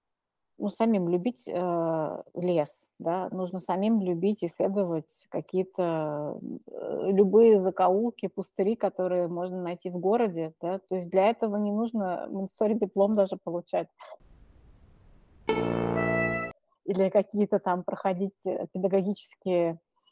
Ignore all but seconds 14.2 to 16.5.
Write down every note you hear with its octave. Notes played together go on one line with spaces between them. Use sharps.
A#1 A4
E5